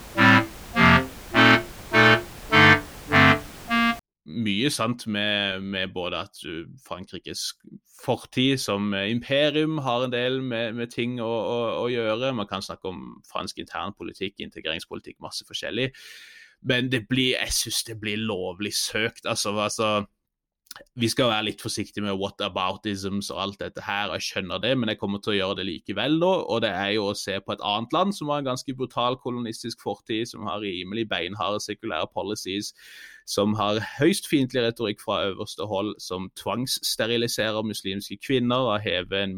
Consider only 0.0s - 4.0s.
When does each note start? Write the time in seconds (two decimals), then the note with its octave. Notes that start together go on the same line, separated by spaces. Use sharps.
0.16 A2 G3 C4
0.75 F2 C3 F3 A#3
1.33 A#2 A3 C4 D#4 A4
1.92 A#2 A3 D#4 A4
2.52 G2 D3 A3 D#4 A4
3.10 G2 D3 A3 C4
3.69 A#3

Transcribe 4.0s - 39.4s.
mye sant med, med, både at Frankrikes fortid som imperium har en del med, med ting å, å, å, gjøre. Man kan snakke om fransk internpolitikk, integreringspolitikk, masse forskjellig. Men det blir, jeg syns det blir lovlig søkt. altså, altså vi skal være litt forsiktige med whataboutisms og alt dette her, jeg skjønner det, men jeg kommer til å gjøre det likevel da. Og det er jo å se på et annet land som har en ganske brutal kolonistisk fortid, som har rimelig beinharde sekulære policies, som har høyst fiendtlig retorikk fra øverste hold, som tvangssteriliserer muslimske kvinner, og hever en